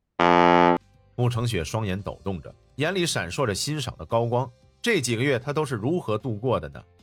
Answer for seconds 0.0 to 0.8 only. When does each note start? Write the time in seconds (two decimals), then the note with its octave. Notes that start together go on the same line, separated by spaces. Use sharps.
0.19 F2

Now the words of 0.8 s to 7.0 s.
穆成雪双眼抖动着，眼里闪烁着欣赏的高光。这几个月他都是如何度过的呢？